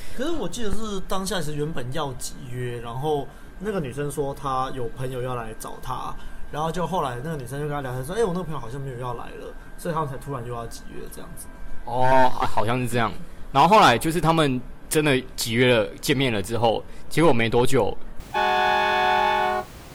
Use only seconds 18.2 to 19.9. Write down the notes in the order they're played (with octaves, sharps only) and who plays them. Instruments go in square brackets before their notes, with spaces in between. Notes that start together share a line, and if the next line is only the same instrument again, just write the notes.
[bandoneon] G#3 F#4 [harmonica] F#5 G#5 A5